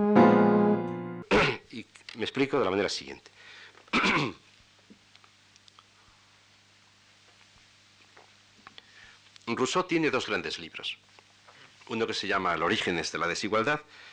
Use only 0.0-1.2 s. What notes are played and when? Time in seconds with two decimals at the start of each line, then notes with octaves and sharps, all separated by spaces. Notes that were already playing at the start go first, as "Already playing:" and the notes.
Already playing: G#3
0.15 A#2 F3 B3 F4